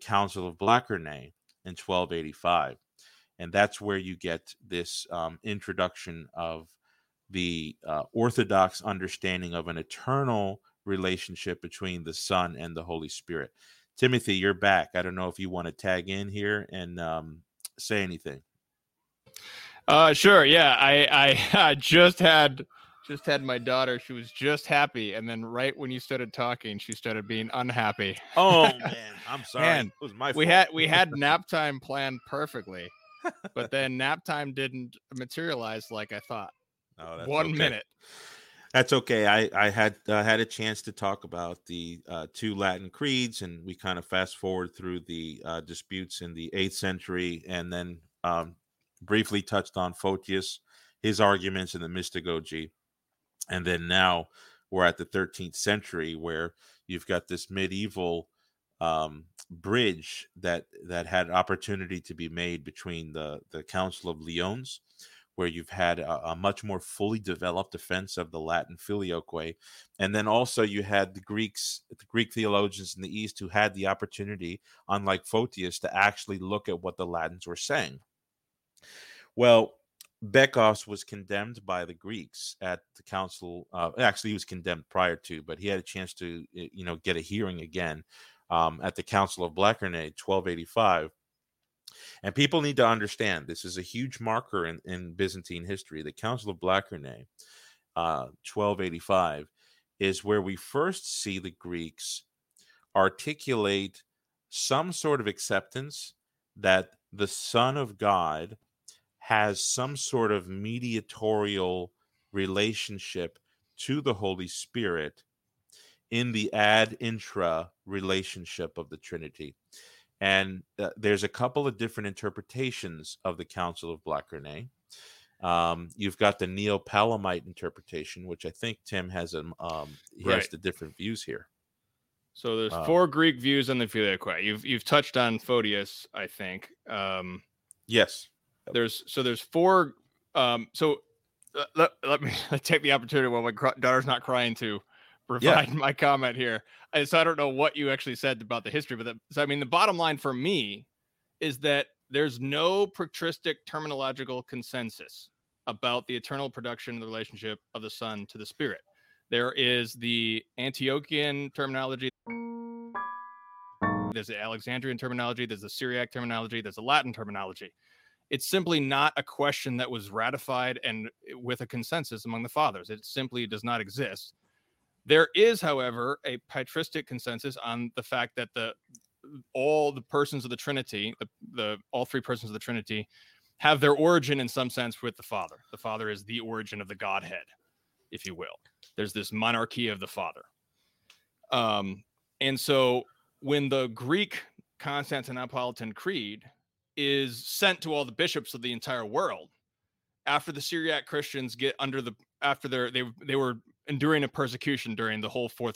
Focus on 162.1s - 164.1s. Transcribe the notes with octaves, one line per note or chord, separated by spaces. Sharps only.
A#3 C#7
B5 D6 G#6
B1 G#2 A#3 C#6 A6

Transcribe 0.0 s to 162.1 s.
Council of Blachernae in 1285. And that's where you get this um, introduction of the uh, Orthodox understanding of an eternal relationship between the Son and the Holy Spirit. Timothy, you're back. I don't know if you want to tag in here and um, say anything. Uh, sure. Yeah, I I just had just had my daughter. She was just happy, and then right when you started talking, she started being unhappy. Oh man, I'm sorry. Man, it was my fault. We had we had nap time planned perfectly, but then nap time didn't materialize like I thought. Oh, one okay. minute. That's okay. I I had uh, had a chance to talk about the uh, two Latin creeds, and we kind of fast forward through the uh, disputes in the eighth century, and then um, briefly touched on Photius, his arguments in the Mystagogy and then now we're at the 13th century where you've got this medieval um, bridge that that had opportunity to be made between the the Council of Lyons, where you've had a, a, much more fully developed defense of the Latin filioque, and then also you had the Greeks, the Greek theologians in the East who had the opportunity, unlike Photius, to actually look at what the Latins were saying. Well, Bekos was condemned by the Greeks at the council. Uh, actually, he was condemned prior to, but he had a chance to, you know, get a hearing again um, at the Council of Blachernae, 1285. And people need to understand this is a huge marker in, in Byzantine history. The Council of Blachernae, uh, 1285, is where we first see the Greeks articulate some sort of acceptance that the Son of God has some sort of mediatorial relationship to the Holy Spirit in the ad intra relationship of the Trinity. And uh, there's a couple of different interpretations of the Council of Blachernae. Um, you've got the Neo Palamite interpretation, which I think Tim has um, um he right. has the different views here. So there's uh, four Greek views on the Filioque. You've you've touched on Photius, I think. Um, yes. There's so there's four. Um, so uh, let, let me take the opportunity while my daughter's not crying to provide yeah. my comment here. And so I don't know what you actually said about the history, but so I mean the bottom line for me is that there's no patristic terminological consensus about the eternal production of the relationship of the Son to the Spirit. There is the Antiochian terminology,